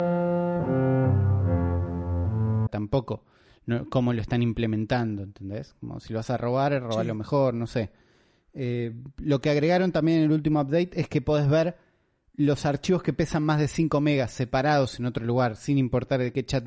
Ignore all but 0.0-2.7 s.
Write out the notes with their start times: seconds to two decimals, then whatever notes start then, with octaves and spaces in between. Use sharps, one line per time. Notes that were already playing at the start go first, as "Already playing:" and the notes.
Already playing: F3
0.64 C3
1.03 G2
1.44 F2
1.85 F2
2.25 A2